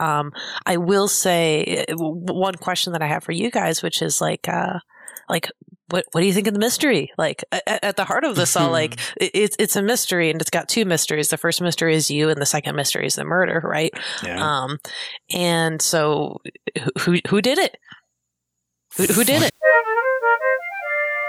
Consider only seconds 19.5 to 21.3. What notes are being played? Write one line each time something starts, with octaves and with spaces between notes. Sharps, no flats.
C5 D#5
A#4
A4
A#4
C5
A#4 D5
C5 D#5
F5
G5
D5 F5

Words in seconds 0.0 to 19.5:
Um, I will say uh, one question that I have for you guys, which is like, uh, like what what do you think of the mystery? Like at, at the heart of this, all like it's it's a mystery, and it's got two mysteries. The first mystery is you, and the second mystery is the murder, right? Yeah. Um, and so who who, who did it? Who, who did it?